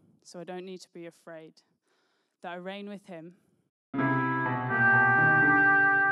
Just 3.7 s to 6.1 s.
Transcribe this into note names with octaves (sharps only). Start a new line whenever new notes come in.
C#3
C3 E4
B2
A#2 G4
B2
D#3
D3